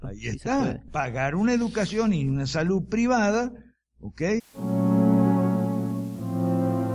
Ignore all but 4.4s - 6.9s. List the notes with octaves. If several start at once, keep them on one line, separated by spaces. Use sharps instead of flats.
A#2 F#3 A3 C#4
A2 F3 C4